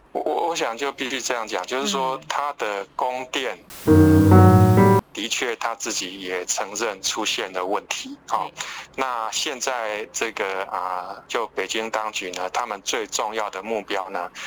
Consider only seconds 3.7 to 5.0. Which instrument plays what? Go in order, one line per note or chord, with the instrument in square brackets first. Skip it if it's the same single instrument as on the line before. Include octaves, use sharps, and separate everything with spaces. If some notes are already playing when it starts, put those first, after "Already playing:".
[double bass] F#2 [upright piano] D#3
[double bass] G2
[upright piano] F#3
[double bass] A2
[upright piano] G3